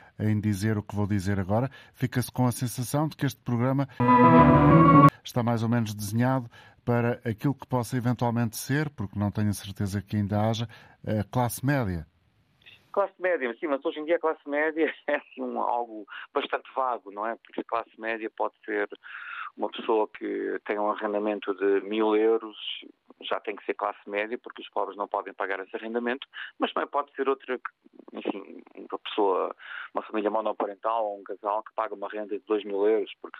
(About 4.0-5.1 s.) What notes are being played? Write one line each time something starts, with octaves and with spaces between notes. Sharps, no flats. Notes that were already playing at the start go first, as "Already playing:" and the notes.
Already playing: B2
B3
E3
D2
D2
E3 C#4
C#4
D3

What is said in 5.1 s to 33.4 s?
está mais ou menos desenhado para aquilo que possa eventualmente ser, porque não tenho certeza que ainda haja, a classe média. Classe média, sim, mas hoje em dia a classe média é assim, um, algo bastante vago, não é? Porque a classe média pode ser uma pessoa que tem um arrendamento de mil euros já tem que ser classe média, porque os pobres não podem pagar esse arrendamento, mas também pode ser outra, enfim, uma pessoa, uma família monoparental ou um casal que paga uma renda de 2 mil euros porque